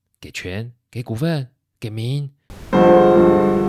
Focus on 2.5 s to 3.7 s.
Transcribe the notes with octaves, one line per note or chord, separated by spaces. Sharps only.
G2 D3 F3 G#3 C5
G2 D3 F3 G#3